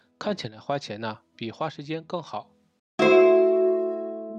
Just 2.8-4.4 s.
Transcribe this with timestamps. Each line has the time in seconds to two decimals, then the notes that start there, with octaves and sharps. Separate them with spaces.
2.99 A3 E4 F#4 C5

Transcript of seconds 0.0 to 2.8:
看起来花钱呢比花时间更好，